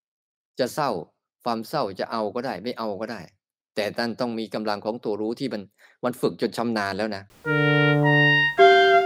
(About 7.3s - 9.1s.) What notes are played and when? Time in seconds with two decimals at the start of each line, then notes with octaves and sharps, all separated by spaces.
7.47 D3 A#4
8.05 A#5
8.59 G4 F5 G6